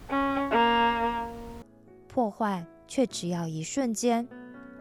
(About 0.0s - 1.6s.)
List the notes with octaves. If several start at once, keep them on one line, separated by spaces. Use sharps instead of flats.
C#4
A#3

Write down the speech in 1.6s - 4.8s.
破坏。却只要一瞬间。